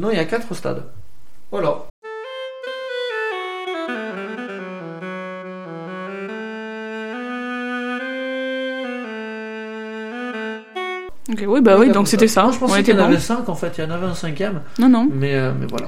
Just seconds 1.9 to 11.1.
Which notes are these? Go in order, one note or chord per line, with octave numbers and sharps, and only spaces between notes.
A4
C5
B4
C5
B4
A4
F#4
F#4
E4
B3
A3
F#3
G3
A3
B3
G3
F#3
E3
F#3
F#3
E3
F#3
G3
A3
B3
C4
B3
A3
B3
A3
F#4